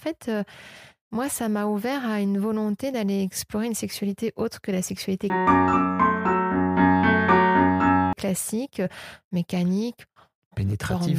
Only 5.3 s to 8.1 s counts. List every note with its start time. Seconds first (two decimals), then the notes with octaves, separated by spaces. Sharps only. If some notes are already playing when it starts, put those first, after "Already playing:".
Already playing: F#3
5.47 F#2 D6
5.68 E6
5.73 F#2 D6
5.99 A3 C6
6.25 F#3 E6
6.51 F#2
6.77 F#2
7.03 A3
7.28 F#3 D6
7.55 F#2
7.80 F#2 E6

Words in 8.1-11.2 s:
classique, mécanique, pénétratif.